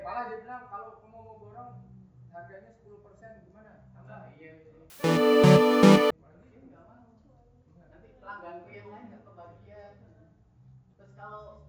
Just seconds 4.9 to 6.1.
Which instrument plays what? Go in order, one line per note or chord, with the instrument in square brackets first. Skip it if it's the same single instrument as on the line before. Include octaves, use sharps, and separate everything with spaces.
[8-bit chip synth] E3 [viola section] B3 D4 A4 D5
[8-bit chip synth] D3 F#3
E3 G3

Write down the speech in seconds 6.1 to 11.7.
Malah Dia nggak mau. Iya. nanti pelangganku yang lain nggak kebagian terus kalau